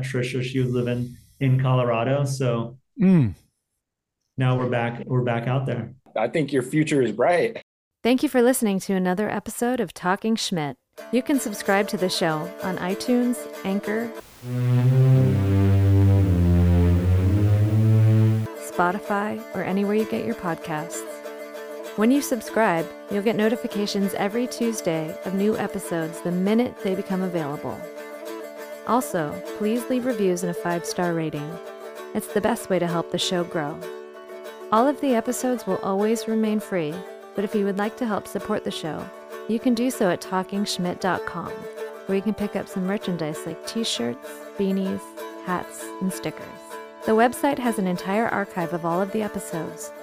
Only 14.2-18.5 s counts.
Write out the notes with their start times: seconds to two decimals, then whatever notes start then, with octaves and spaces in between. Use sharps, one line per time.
14.40 B2
14.75 C3
15.10 G2
15.78 G2
16.13 F2
16.82 F#2
17.16 G#2
17.52 A2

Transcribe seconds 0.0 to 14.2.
Trisha, she was living in Colorado. So mm. now we're back. We're back out there. I think your future is bright. Thank you for listening to another episode of Talkin' Schmit. You can subscribe to the show on iTunes, Anchor,